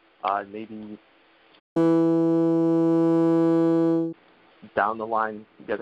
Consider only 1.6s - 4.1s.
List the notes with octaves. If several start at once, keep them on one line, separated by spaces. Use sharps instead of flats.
E3